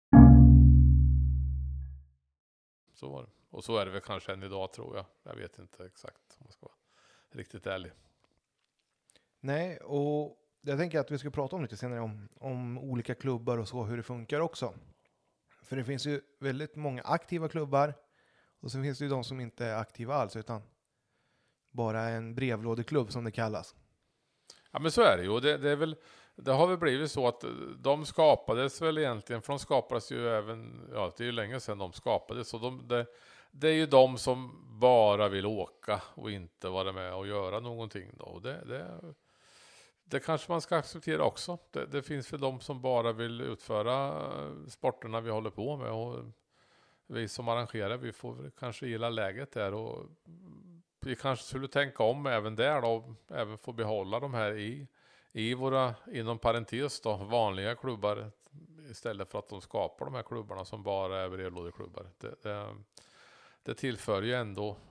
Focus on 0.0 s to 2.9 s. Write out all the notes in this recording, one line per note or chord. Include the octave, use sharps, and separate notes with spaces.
C#2 C3 A#3 C#4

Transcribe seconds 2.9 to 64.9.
Så var det. Och så är det väl kanske än idag tror jag. Jag vet inte exakt om man ska vara riktigt ärlig. Nej, och jag tänker att vi ska prata om lite senare om, om olika klubbar och så, hur det funkar också. För det finns ju väldigt många aktiva klubbar och sen finns det ju de som inte är aktiva alls utan bara en brevlådeklubb som det kallas. Ja men så är det ju. Det, det, är väl, det har väl blivit så att eh, de skapades väl egentligen, för de skapades ju även, ja det är ju länge sedan de skapades. Så de, det, det är ju de som bara vill åka och inte vara med och göra någonting. Då. Och det, det, det kanske man ska acceptera också. Det, det finns väl de som bara vill utföra eh, sporterna vi håller på med. Och vi som arrangerar, vi får kanske gilla läget där. Och vi kanske skulle tänka om även där då, även få behålla de här i, i våra, inom parentes då, vanliga klubbar istället för att de skapar de här klubbarna som bara är brevlådeklubbar. Det, det, det tillför ju ändå